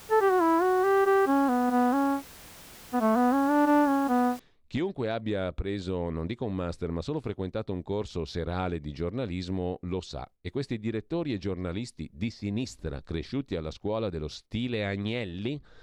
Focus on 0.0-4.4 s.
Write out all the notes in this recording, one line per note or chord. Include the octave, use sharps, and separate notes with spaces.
A4
G4
F#4
E4
F#4
G4
G4
C#4
B3
B3
C#4
B3
A3
B3
C#4
D4
D4
C#4
B3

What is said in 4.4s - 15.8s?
Chiunque abbia preso, non dico un master, ma solo frequentato un corso serale di giornalismo lo sa. E questi direttori e giornalisti di sinistra, cresciuti alla scuola dello stile Agnelli,